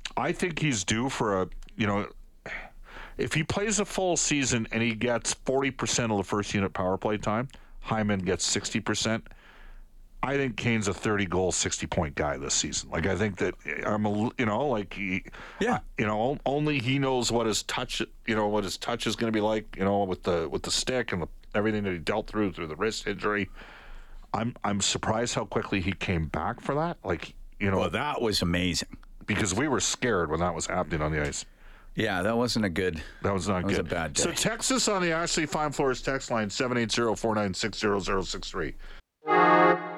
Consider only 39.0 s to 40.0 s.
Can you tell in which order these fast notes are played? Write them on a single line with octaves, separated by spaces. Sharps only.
D#3 G#4 F#4 F3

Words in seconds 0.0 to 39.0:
I think he's due for a you know. If he plays a full season and he gets 40% of the first unit power play time, Hyman gets 60%. I think Kane's a 30 goal, 60 point guy this season. Like I think that I'm a you know like he, yeah you know only he knows what his touch you know what his touch is going to be like you know with the with the stick and the, everything that he dealt through through the wrist injury. I'm I'm surprised how quickly he came back for that. Like you know well, that was amazing because we were scared when that was happening on the ice. Yeah, that wasn't a good. That was not that good. Was a bad day. So Texas on the Ashley Fine Floors text line 780-496-0063.